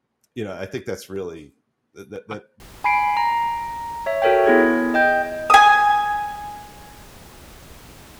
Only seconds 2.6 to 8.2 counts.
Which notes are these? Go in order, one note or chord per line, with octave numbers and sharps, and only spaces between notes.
G#5 B5 C7 D7
A#5
C#5 E5
F#4 A4 A#4 C#5 E5 G5
B3 E4 G#4 G#6
D#5 G5 G6
G#5 D#6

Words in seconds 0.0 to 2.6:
you know, I think that's really that that